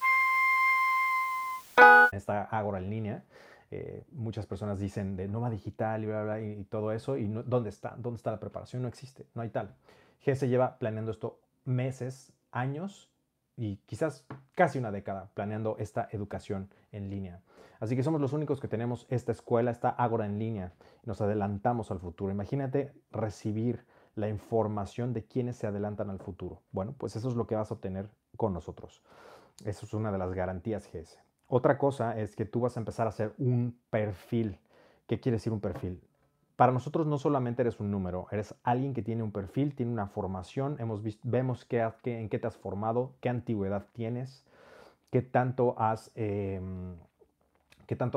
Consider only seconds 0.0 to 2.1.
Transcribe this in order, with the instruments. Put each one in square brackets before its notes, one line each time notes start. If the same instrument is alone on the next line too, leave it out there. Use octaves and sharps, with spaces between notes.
[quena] C6
[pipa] B3 G#4 [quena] F#6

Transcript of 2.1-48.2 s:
esta agora en línea. Eh, muchas personas dicen de Nova Digital y, bla, bla, y, todo eso. ¿Y dónde está? ¿Dónde está la preparación? No existe, no hay tal. GS lleva planeando esto meses, años y quizás casi una década planeando esta educación en línea. Así que somos los únicos que tenemos esta escuela, esta Ágora en línea. Nos adelantamos al futuro. Imagínate recibir la información de quienes se adelantan al futuro. Bueno, pues eso es lo que vas a obtener con nosotros. Eso es una de las garantías GS. Otra cosa es que tú vas a empezar a hacer un perfil. ¿Qué quiere decir un perfil? Para nosotros no solamente eres un número, eres alguien que tiene un perfil, tiene una formación, vemos qué, en qué te has formado, qué antigüedad tienes, qué tanto has, em, qué tanto